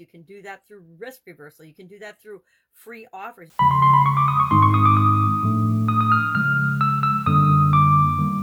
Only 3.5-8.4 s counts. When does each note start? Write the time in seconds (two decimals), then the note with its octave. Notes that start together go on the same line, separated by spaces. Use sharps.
3.59 E2 C#3 F3 G#3 B5
3.71 C6
3.82 C6
3.94 B5
4.06 C#6
4.17 D6
4.28 D#6
4.40 C#6
4.51 G#2 D#3 G#3 C4 D#4 C6
4.62 C#6
4.74 D#6
4.85 D6
4.97 D#6
5.43 A2 F3 A3 D4
5.89 D#6
6.01 D#6
6.12 F6
6.35 C#3 F3 G#3 F6
6.81 E6
7.03 E6
7.26 F#2 D3 G3 A#3 D4 D#6
7.73 D6
8.19 D#3 G3 A#3